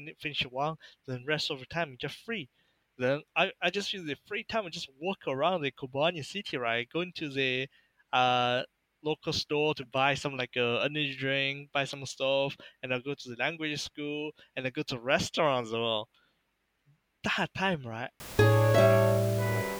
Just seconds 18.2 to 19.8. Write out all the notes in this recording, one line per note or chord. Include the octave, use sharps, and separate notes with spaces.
A2 D4 G#4 C#5
G3 E5
F#2 B4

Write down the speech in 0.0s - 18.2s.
finish one, then rest of the time you're just free. Then I, I just use the free time and just walk around the Kobani city, right? Going to the uh local store to buy some like uh, energy drink, buy some stuff, and I go to the language school and I go to restaurants as well. That time, right?